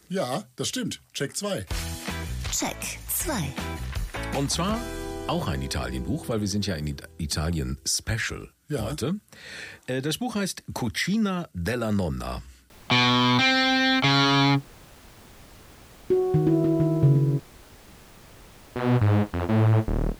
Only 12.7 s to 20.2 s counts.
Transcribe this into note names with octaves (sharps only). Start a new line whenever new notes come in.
B2
C4
C#3
F#4
D#3
E4
E4
D#3
C#3
C#4
B2
G#2
F2
A2
D#1